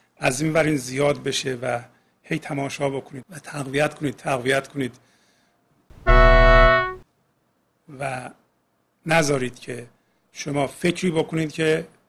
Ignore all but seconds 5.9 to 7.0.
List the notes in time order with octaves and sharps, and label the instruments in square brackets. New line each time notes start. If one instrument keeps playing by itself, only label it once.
[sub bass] D1 [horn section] B2 E5 [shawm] F#4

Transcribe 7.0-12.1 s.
و نذارید که شما فکری بکنید که